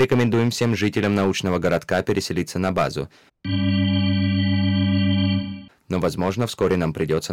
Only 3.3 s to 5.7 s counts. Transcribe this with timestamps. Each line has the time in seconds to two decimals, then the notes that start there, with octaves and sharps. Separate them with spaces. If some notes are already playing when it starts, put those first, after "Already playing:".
3.45 G2 G3 C#4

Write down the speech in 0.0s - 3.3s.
рекомендуем всем жителям научного городка переселиться на базу,